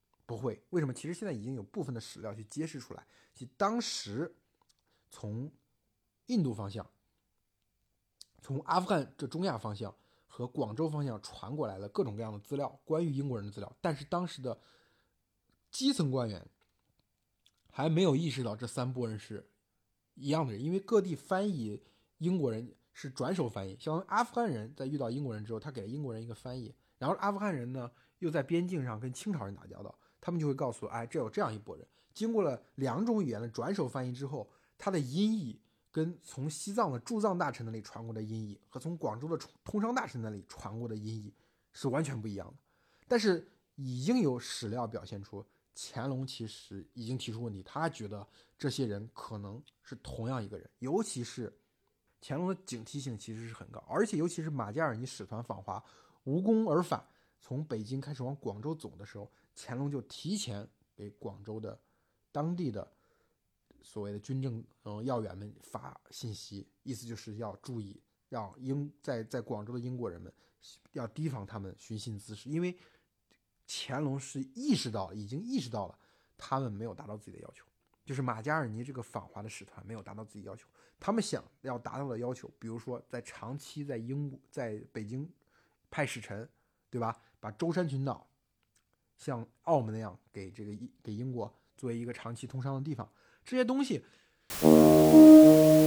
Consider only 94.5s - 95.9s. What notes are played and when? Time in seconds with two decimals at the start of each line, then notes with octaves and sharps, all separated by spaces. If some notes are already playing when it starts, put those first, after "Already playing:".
94.63 D#2
95.11 D#4
95.43 D#3